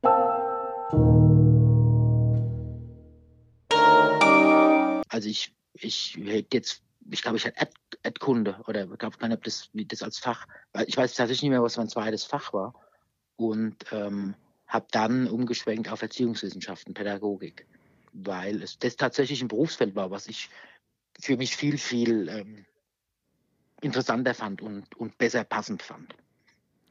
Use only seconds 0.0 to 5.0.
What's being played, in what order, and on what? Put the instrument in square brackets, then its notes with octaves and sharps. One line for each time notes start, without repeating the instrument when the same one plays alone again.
[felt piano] A#4 C5 F5 G5 A5 E6
D#1 D#3
[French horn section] D2 D#3 C#5 [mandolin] A#4
[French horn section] G3 C#4 D#4 [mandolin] D6